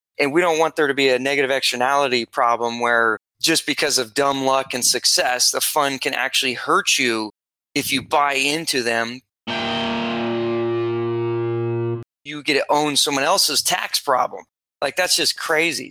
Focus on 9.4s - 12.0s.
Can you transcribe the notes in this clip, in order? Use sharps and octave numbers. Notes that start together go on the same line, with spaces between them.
A#2 G5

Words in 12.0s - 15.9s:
you get to own someone else's tax problem. Like that's just crazy.